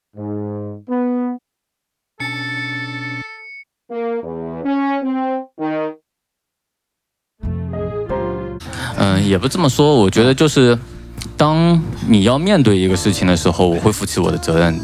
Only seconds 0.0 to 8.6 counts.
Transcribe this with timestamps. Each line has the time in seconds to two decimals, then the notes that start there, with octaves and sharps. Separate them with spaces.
0.16 G#2
0.89 B3
2.20 B2 C#4 D4 A4 A6 C#7
3.90 A#3
4.23 E2
4.63 C#4
5.02 C4
5.58 D#3
7.43 F2 C3 A3
7.73 A1 E2 G#4 D#5
8.09 C#2 A#2 F#3 D4 F4 G4 C5 A#5